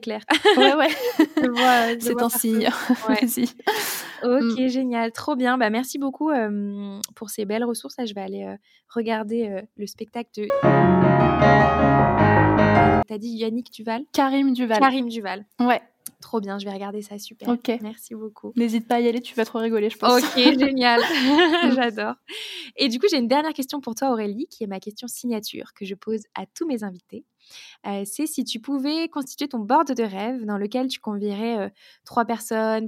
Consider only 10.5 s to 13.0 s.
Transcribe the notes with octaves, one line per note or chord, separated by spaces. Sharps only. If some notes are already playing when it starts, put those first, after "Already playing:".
Already playing: C#5
C#3 F3 G#3 D#4
F#2
C#3 F3 G#3 D#4
D#2 D#5
C#3 G#3 C#4 F5
D#2 D#5
C#3 G#3 C#4
G#1
G#2 D#3 G#3
G#1
G#2 D#3 G#3
F1 F5